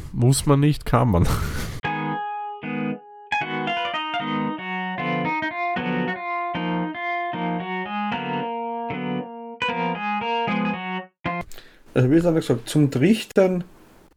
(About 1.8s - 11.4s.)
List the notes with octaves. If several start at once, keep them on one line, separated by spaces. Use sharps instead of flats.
D#3 G#3 B3 G#4 G#5
D#3 G#3 B3
G#5
D#3 G#3 B3 F#4 F#5
F4 F5
B4
D5
D#4 D#5
F5
D#3 G#3 B3 D#4 D#5
F#3 F#4
D3 F3 B3 F4
D#4
D#4
F4
D3 F3 F#3 B3 F#4
F#4
F4
F3 A#3 D#4
F4
F3 A#3 D#4
F#3 F#4
G#3 G#4
D3 F#3 A#3 B3 A#4
D3 F#3 B3
B4
F3 A#3 B3 A#4
G#3 G#4
A#3 A#4
F3 G#3 B3 G#4
G#4
F#3 F#4
F3 F4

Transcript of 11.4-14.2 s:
Also wie dann gesagt, zum Trichtern